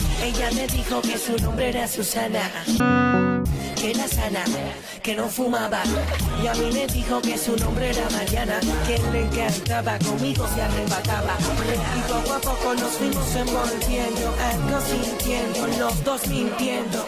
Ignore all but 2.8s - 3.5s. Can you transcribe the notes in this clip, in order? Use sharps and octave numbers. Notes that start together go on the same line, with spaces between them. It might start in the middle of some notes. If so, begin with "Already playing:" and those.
Already playing: C#3 F#3 B3 C#4
F#2
F#3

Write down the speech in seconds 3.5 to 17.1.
que era sana, que no fumaba. Y a mí me dijo que su nombre era Mariana, que le encantaba, conmigo se arrebataba. Y poco a poco nos fuimos envolviendo, algo sintiendo, los dos mintiendo.